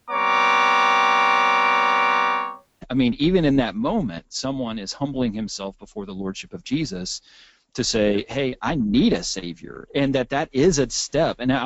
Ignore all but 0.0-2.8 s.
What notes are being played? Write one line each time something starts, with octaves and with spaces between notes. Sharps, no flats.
G3 B3 C4 C#5 A#5 D6